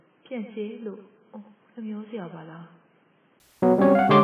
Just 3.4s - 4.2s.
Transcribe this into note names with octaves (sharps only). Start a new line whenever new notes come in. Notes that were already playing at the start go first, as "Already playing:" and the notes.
F#3 B3
G3 C4 C#4 C#5
F5 F#5
D3 G#3 G4 C#5 C6 D6